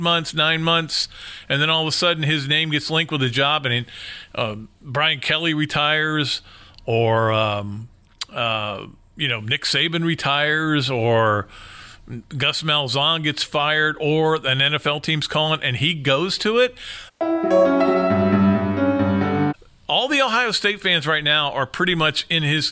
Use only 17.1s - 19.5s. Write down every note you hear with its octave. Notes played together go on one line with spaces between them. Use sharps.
E4
F#3
C#5
C#4
E5
F#3
G2
G2
G2
C#4
G2
D3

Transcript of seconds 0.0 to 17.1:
months, nine months, and then all of a sudden his name gets linked with a job, and uh, Brian Kelly retires, or um, uh, you know Nick Saban retires, or Gus Malzahn gets fired, or an NFL team's calling, and he goes to it.